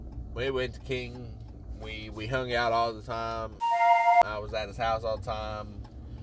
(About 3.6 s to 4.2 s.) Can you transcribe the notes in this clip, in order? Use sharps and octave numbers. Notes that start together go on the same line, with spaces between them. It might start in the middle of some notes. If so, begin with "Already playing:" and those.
Already playing: A#5
F5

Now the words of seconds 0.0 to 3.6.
we went to King. We we hung out all the time.